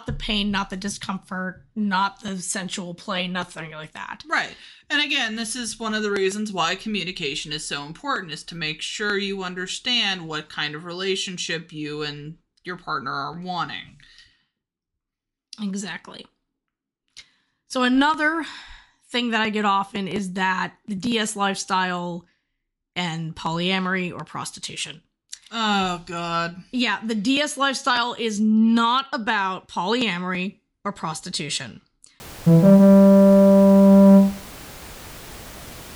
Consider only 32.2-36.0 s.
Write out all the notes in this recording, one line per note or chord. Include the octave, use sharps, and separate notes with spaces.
E3
G3
G3